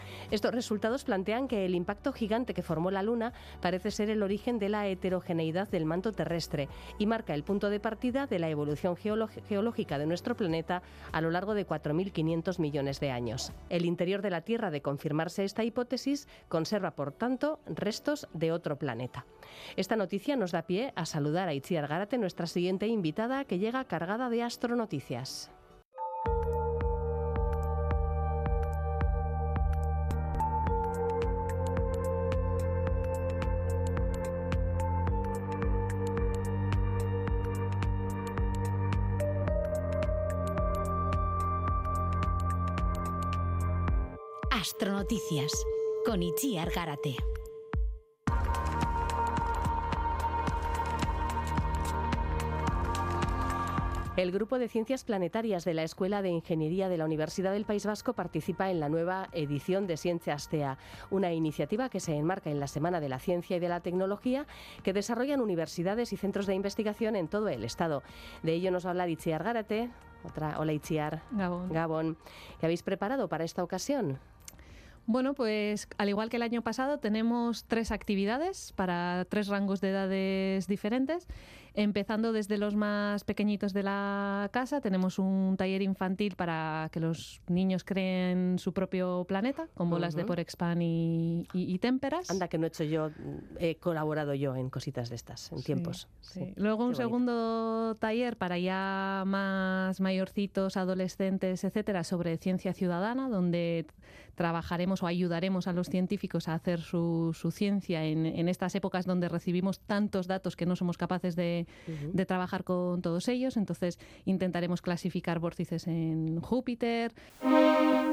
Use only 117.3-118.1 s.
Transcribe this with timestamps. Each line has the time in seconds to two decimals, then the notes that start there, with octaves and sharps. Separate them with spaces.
117.44 C4 D#4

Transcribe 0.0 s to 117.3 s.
Estos resultados plantean que el impacto gigante que formó la Luna parece ser el origen de la heterogeneidad del manto terrestre y marca el punto de partida de la evolución geológica de nuestro planeta a lo largo de 4.500 millones de años. El interior de la Tierra, de confirmarse esta hipótesis, conserva, por tanto, restos de planeta. Esta noticia nos da pie a saludar a Itziar Gárate, nuestra siguiente invitada, que llega cargada de astronoticias. Astronoticias con Itziar Gárate. El Grupo de Ciencias Planetarias de la Escuela de Ingeniería de la Universidad del País Vasco participa en la nueva edición de Ciencia Astea, una iniciativa que se enmarca en la Semana de la Ciencia y de la Tecnología que desarrollan universidades y centros de investigación en todo el Estado. De ello nos va a hablar Itziar Gárate. Otra, hola Itziar. Gabón. Gabón. ¿Qué habéis preparado para esta ocasión? Bueno, pues al igual que el año pasado, tenemos tres actividades para tres rangos de edades diferentes. Empezando desde los más pequeñitos de la casa, tenemos un taller infantil para que los niños creen su propio planeta, con bolas de Porexpan y, y, y, témperas. Anda, que no he hecho yo, he colaborado yo en cositas de estas, en Sí, tiempos. sí. Luego un bonito. segundo taller para ya más mayorcitos, adolescentes, etcétera, sobre ciencia ciudadana, donde trabajaremos o ayudaremos a los científicos a hacer su, su ciencia en, en estas épocas donde recibimos tantos datos que no somos capaces de, de trabajar con todos ellos. Entonces intentaremos clasificar vórtices en Júpiter,